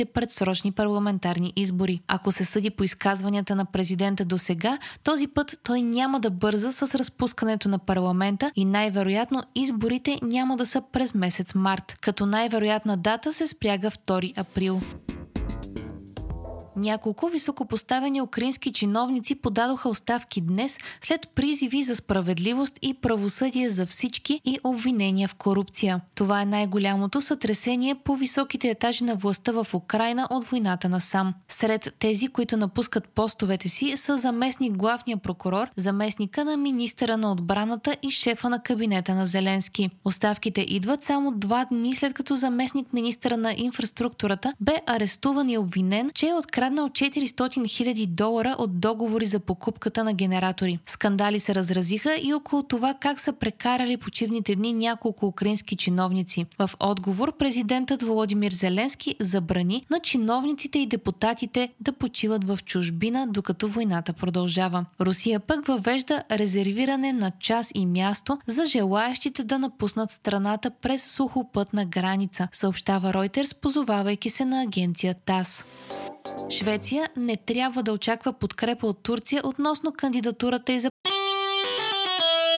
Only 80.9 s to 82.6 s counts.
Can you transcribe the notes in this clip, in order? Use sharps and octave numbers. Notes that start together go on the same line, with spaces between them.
F#4
G4
B4
A4
G4
F#4
E4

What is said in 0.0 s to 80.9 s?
предсрочни парламентарни избори. Ако се съди по изказванията на президента до сега, този път той няма да бърза с разпускането на парламента парламента и най-вероятно изборите няма да са през месец март, като най-вероятна дата се спряга 2 април. Няколко високопоставени украински чиновници подадоха оставки днес след призиви за справедливост и правосъдие за всички и обвинения в корупция. Това е най-голямото сътресение по високите етажи на властта в Украина от войната на сам. Сред тези, които напускат постовете си, са заместник главния прокурор, заместника на министъра на отбраната и шефа на кабинета на Зеленски. Оставките идват само два дни след като заместник министъра на инфраструктурата бе арестуван и обвинен, че е откраднал откраднал 400 000 долара от договори за покупката на генератори. Скандали се разразиха и около това как са прекарали почивните дни няколко украински чиновници. В отговор президентът Володимир Зеленски забрани на чиновниците и депутатите да почиват в чужбина, докато войната продължава. Русия пък въвежда резервиране на час и място за желаящите да напуснат страната през сухопътна граница, съобщава Reuters, позовавайки се на агенция ТАС. Швеция не трябва да очаква подкрепа от Турция относно кандидатурата и за